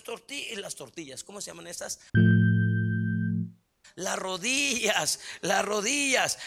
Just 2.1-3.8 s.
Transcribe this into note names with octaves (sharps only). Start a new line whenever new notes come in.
A2 F3 A3 G6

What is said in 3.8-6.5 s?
Las rodillas, las rodillas.